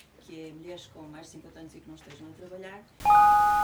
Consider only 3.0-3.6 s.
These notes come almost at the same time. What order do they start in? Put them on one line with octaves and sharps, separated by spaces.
G#5 D#6 F#6